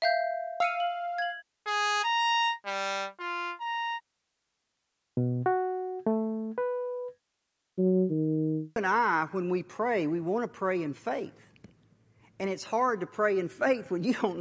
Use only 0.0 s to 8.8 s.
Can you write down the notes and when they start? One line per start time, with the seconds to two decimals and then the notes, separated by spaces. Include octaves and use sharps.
0.02 E5 F5 G6
0.60 F5 E6 C#7 D#7
0.80 F#7
1.18 G#6 F#7
1.67 G#4
2.04 A#5
2.66 G3
3.20 F4
3.61 A#5
5.17 B2
5.46 F#4
6.06 A3
6.58 B4
7.78 F#3
8.10 D#3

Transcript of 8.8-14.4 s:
and I, when we pray, we want to pray in faith. And it's hard to pray in faith when you don't